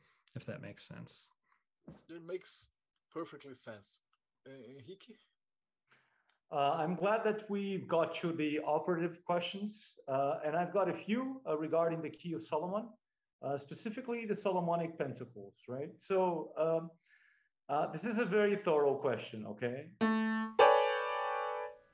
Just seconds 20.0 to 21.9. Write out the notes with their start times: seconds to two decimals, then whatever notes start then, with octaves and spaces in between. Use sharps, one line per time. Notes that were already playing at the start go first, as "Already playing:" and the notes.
20.01 A3
20.59 A4 B4 C#5 D5 G5 G#5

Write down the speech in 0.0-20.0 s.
if that makes sense. It makes perfectly sense. Uh, Hiki? Uh, I'm glad that we've got to the operative questions, uh, and I've got a few uh, regarding the Key of Solomon, uh, specifically the Solomonic Pentacles, right? So um, uh, this is a very thorough question, okay?